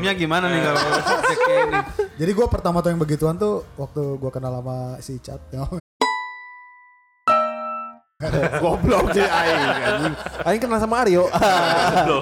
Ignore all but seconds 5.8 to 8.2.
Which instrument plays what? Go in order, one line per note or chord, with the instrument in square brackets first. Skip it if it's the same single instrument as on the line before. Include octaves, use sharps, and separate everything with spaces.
[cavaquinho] B5
[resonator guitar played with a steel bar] A#3 D#5 G5 [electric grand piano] E6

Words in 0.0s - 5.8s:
Gimana nih kalau cek ini. Jadi gue pertama tuh yang begituan tuh waktu gue kenal sama si Icat.